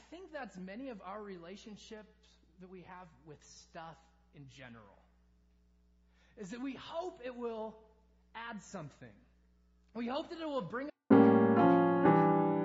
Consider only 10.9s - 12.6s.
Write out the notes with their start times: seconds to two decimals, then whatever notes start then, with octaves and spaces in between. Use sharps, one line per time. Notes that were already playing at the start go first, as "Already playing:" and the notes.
11.10 A2 G3 A#3 C#4
11.56 F3 C#4 F4
12.03 E3 G3 D4